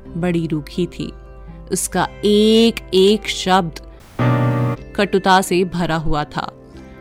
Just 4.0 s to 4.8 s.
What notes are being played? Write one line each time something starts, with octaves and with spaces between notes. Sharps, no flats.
B2 D#3 F#3 A#3 D4